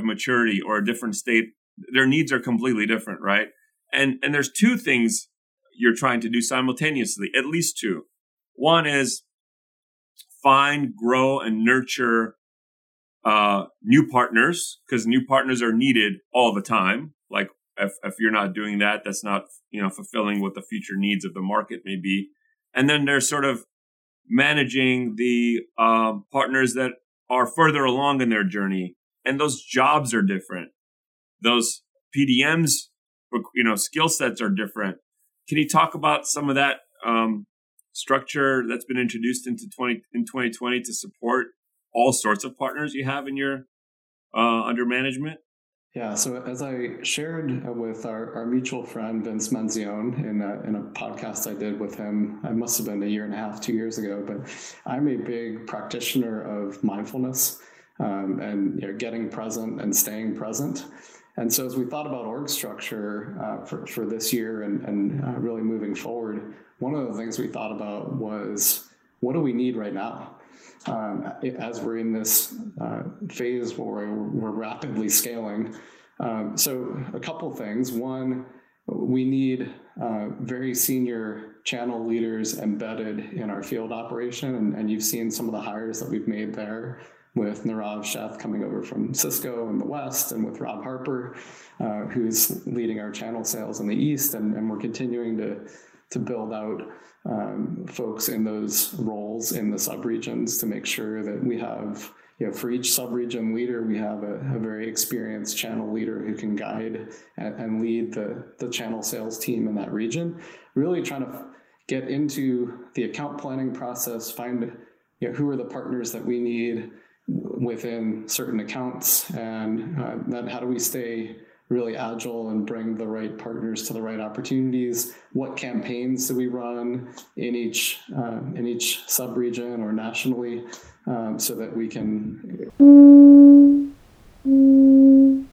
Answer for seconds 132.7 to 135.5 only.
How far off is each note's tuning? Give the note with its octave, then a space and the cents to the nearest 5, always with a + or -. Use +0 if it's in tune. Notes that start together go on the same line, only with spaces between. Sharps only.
C#4 +40
C#4 -45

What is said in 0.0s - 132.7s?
maturity or a different state. Their needs are completely different, right? And and there's two things you're trying to do simultaneously, at least two. One is find, grow, and nurture uh, new partners because new partners are needed all the time. Like if, if you're not doing that, that's not you know fulfilling what the future needs of the market may be. And then there's sort of managing the um, partners that are further along in their journey, and those jobs are different. Those PDMs, you know, skill sets are different. Can you talk about some of that um, structure that's been introduced into 20 in 2020 to support all sorts of partners you have in your uh, under management? Yeah, so as I shared with our, our mutual friend Vince Menzione in a, in a podcast I did with him, I must have been a year and a half, two years ago, but I'm a big practitioner of mindfulness um, and you know, getting present and staying present. And so as we thought about org structure uh, for, for this year and, and uh, really moving forward, one of the things we thought about was what do we need right now? um, as we're in this uh, phase where we're rapidly scaling. Um, so, a couple things. One, we need uh, very senior channel leaders embedded in our field operation, and, and, you've seen some of the hires that we've made there with Nirav Sheth coming over from Cisco in the West, and with Rob Harper, uh, who's leading our channel sales in the East, and, and we're continuing to to build out um, folks in those roles in the subregions to make sure that we have you know, for each subregion leader, we have a, a, very experienced channel leader who can guide and, and, lead the, the channel sales team in that region. Really trying to get into the account planning process, find you know, who are the partners that we need within certain accounts, and uh, then how do we stay really agile and bring the right partners to the right opportunities. What campaigns do we run in each uh, in each subregion or nationally, um, so that we can